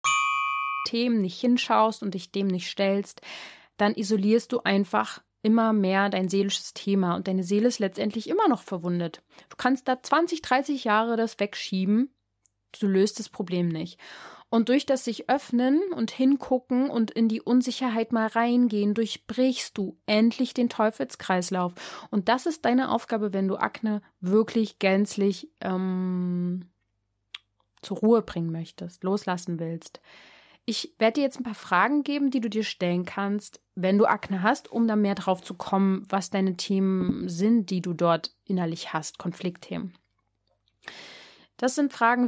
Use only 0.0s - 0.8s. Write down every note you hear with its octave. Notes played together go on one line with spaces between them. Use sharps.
C#6 D#6 D7 D#7 F#7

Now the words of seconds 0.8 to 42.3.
Themen, nicht hinschaust und dich dem nicht stellst, dann isolierst du einfach immer mehr dein seelisches Thema und deine Seele ist letztendlich immer noch verwundet. Du kannst da 20, 30 Jahre das wegschieben du löst das Problem nicht. Und durch das sich öffnen und hingucken und in die Unsicherheit mal reingehen, durchbrichst du endlich den Teufelskreislauf. Und das ist deine Aufgabe, wenn du Akne wirklich gänzlich ähm, zur Ruhe bringen möchtest, loslassen willst. Ich werde dir jetzt ein paar Fragen geben, die du dir stellen kannst, wenn du Akne hast, um dann mehr drauf zu kommen, was deine Themen sind, die du dort innerlich hast, Konfliktthemen. Das sind Fragen